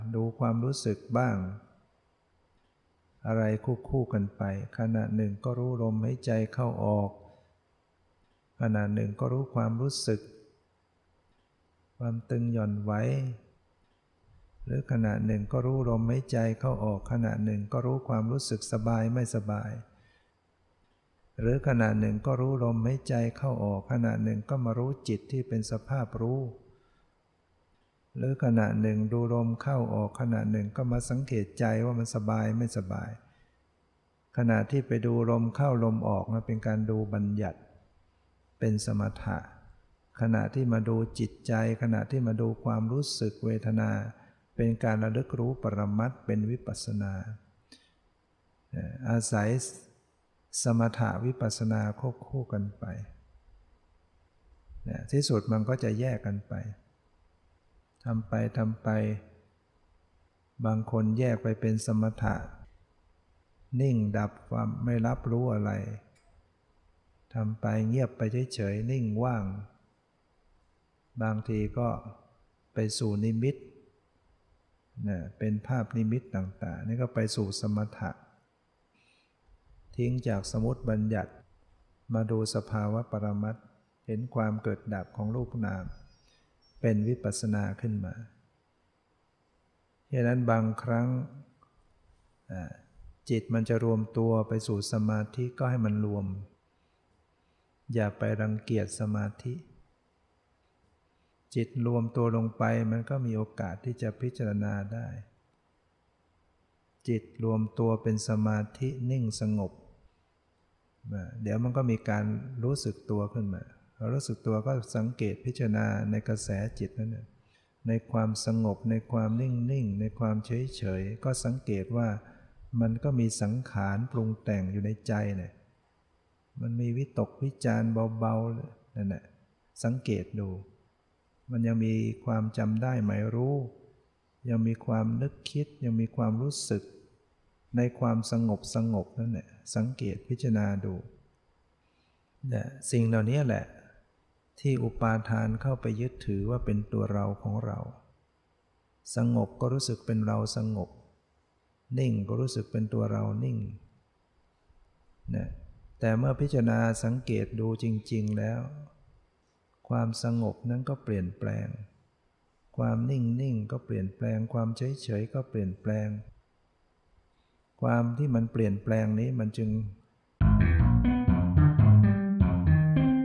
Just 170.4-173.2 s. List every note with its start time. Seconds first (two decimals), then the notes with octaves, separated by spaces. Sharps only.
170.41 G#1
170.60 E2
170.79 A#1
171.04 B3
171.28 F2
171.57 D3
171.78 G#2
172.03 G3
172.40 F2
172.67 D#3
172.96 C4